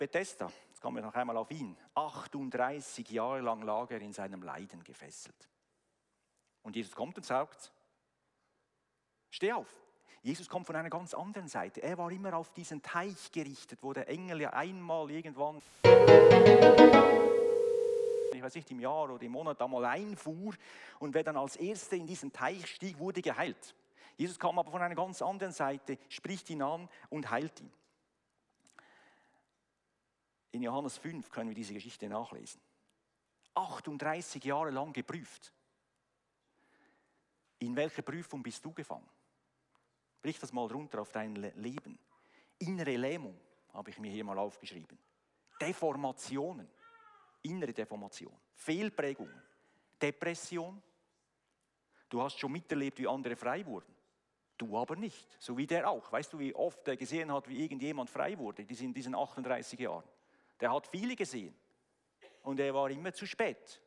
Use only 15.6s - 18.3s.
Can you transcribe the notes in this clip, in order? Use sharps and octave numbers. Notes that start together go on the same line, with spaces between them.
F#3 A#3 B4
A#4
G#4
E3 G#3 A#4
F#3 A#3
G#3 B3
B3 D#4
B3 D#4
C#4 E4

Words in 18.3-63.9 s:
ich weiß nicht, im Jahr oder im Monat einmal einfuhr und wer dann als Erster in diesen Teich stieg, wurde geheilt. Jesus kam aber von einer ganz anderen Seite, spricht ihn an und heilt ihn. In Johannes 5 können wir diese Geschichte nachlesen. 38 Jahre lang geprüft. In welche Prüfung bist du gefangen? Brich das mal runter auf dein Leben. Innere Lähmung habe ich mir hier mal aufgeschrieben. Deformationen, innere Deformation, Fehlprägungen, Depression. Du hast schon miterlebt, wie andere frei wurden. Du aber nicht, so wie der auch. Weißt du, wie oft er gesehen hat, wie irgendjemand frei wurde in diesen 38 Jahren? Der hat viele gesehen. Und er war immer zu spät,